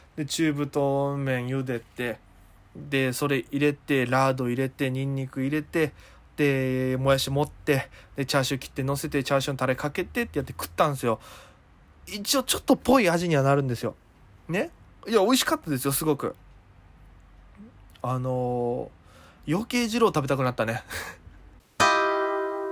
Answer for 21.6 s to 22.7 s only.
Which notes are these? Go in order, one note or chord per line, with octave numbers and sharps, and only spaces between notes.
E4 F4 G4 D#5